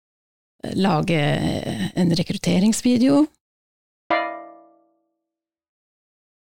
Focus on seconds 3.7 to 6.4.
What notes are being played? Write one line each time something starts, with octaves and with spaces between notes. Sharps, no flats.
E4 D5 D#5 F5 B5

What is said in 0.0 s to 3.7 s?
lage en rekrutteringsvideo,